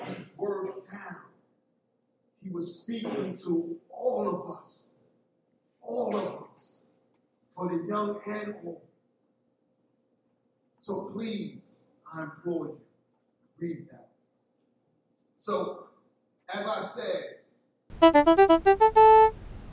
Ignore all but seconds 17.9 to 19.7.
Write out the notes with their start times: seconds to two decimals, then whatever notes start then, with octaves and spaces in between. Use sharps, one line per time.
18.02 E4
18.14 D4
18.27 E4
18.38 G4
18.49 E4
18.66 G4
18.81 A4
18.97 A4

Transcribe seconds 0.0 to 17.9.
these words down, he was speaking to all of us, all of us, for the young and old. So please, I implore you, read that. So, as I said,